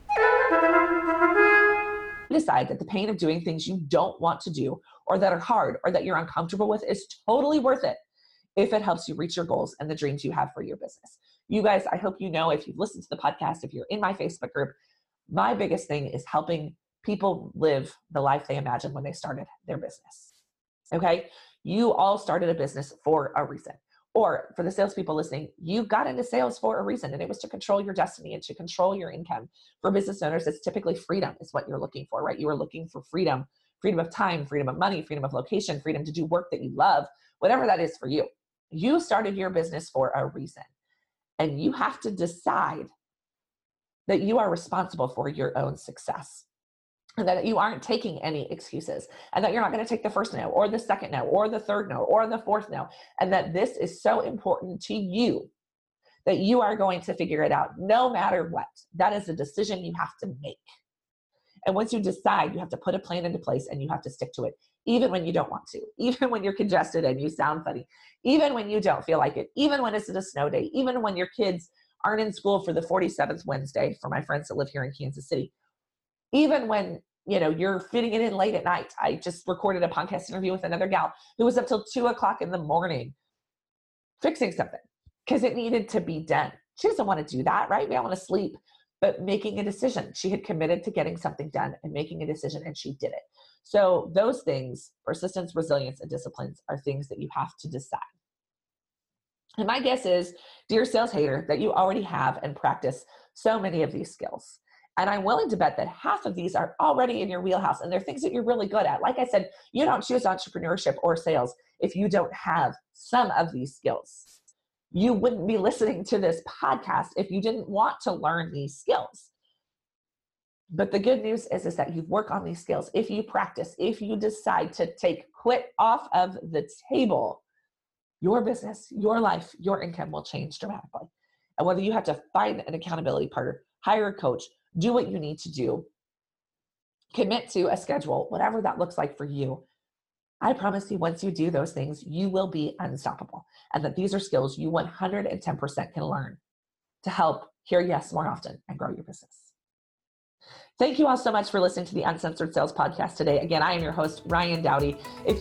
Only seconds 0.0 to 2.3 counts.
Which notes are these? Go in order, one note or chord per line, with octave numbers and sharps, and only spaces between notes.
G#5
A4
B4
C5
E4
E4
F4
E4
F4
G#4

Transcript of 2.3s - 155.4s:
decide that the pain of doing things you don't want to do or that are hard or that you're uncomfortable with is totally worth it if it helps you reach your goals and the dreams you have for your business. You guys, I hope you know if you've listened to the podcast, if you're in my Facebook group, my biggest thing is helping people live the life they imagined when they started their business. Okay? You all started a business for a reason. Or for the salespeople listening, you got into sales for a reason, and it was to control your destiny and to control your income. For business owners, it's typically freedom, is what you're looking for, right? You are looking for freedom freedom of time, freedom of money, freedom of location, freedom to do work that you love, whatever that is for you. You started your business for a reason. And you have to decide that you are responsible for your own success and that you aren't taking any excuses and that you're not going to take the first no or the second no or the third no or the fourth no and that this is so important to you that you are going to figure it out no matter what that is a decision you have to make and once you decide you have to put a plan into place and you have to stick to it even when you don't want to even when you're congested and you sound funny even when you don't feel like it even when it's a snow day even when your kids aren't in school for the 47th wednesday for my friends that live here in kansas city even when you know you're fitting it in late at night. I just recorded a podcast interview with another gal who was up till two o'clock in the morning fixing something because it needed to be done. She doesn't want to do that right? We don't want to sleep but making a decision she had committed to getting something done and making a decision and she did it so those things persistence resilience and disciplines are things that you have to decide and my guess is dear sales hater that you already have and practice so many of these skills and I'm willing to bet that half of these are already in your wheelhouse and they're things that you're really good at. Like I said, you don't choose entrepreneurship or sales if you don't have some of these skills. You wouldn't be listening to this podcast if you didn't want to learn these skills. But the good news is, is that you work on these skills. If you practice, if you decide to take quit off of the table, your business, your life, your income will change dramatically. And whether you have to find an accountability partner, hire a coach, do what you need to do, commit to a schedule, whatever that looks like for you. I promise you, once you do those things, you will be unstoppable. And that these are skills you 110% can learn to help hear yes more often and grow your business. Thank you all so much for listening to the Uncensored Sales Podcast today. Again, I am your host, Ryann Dowdy. If